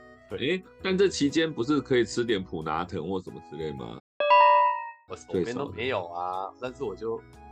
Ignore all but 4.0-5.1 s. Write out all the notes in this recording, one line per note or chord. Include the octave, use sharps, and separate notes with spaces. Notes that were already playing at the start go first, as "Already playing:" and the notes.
D5
B5
A#5